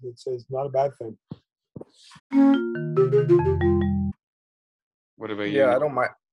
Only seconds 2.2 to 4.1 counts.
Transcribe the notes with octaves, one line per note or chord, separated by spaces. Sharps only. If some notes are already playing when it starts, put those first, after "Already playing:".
A#3 C#4
F4
D#3
C3 G4
G#4
D#3
F4
F2
G4
G3 F4
G3